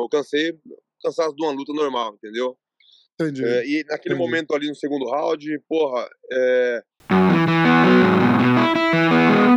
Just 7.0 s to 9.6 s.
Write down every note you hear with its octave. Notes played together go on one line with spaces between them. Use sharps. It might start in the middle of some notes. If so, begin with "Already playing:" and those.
F#2
E3
E3
B3
F#3
G#2
B2
B2
E4
E4
E3
B3
G#3